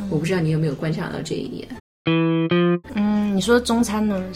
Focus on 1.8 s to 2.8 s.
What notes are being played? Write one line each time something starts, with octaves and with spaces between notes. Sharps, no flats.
E3
F3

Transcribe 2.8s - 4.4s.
嗯，你说中餐呢？